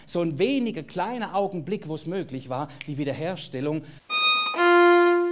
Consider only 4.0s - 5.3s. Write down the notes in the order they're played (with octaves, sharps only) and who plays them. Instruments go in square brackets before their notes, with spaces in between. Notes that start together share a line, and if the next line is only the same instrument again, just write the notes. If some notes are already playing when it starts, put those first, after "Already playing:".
[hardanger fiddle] D#6
F4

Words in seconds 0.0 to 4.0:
So ein weniger kleiner Augenblick, wo es möglich war, die Wiederherstellung